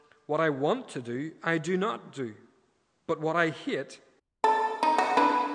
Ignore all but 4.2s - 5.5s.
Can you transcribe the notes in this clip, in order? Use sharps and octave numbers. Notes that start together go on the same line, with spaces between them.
A4
D#4
F#4
D4 E4 B4